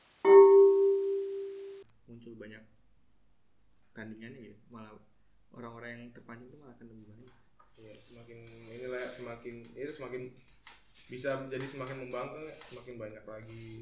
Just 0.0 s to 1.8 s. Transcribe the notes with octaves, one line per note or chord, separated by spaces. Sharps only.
E4 G4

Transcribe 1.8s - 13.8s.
muncul banyak tandingannya gitu malah orang-orang yang terpancing itu malah akan lebih banyak Iya, semakin inilah ya, semakin itu semakin bisa menjadi semakin membangkang ya, semakin banyak lagi.